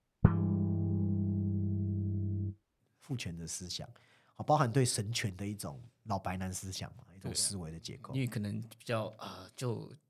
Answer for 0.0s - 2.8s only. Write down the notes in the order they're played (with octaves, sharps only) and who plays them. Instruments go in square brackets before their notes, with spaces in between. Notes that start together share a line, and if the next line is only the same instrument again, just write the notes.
[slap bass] G2 E3 G3 G#3